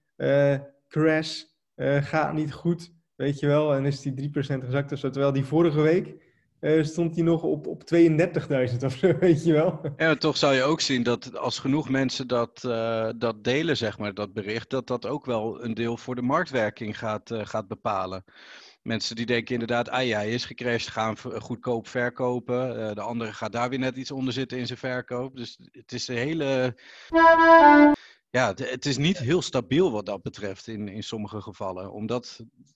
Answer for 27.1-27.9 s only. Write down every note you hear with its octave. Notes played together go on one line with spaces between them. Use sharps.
E4
E4
D4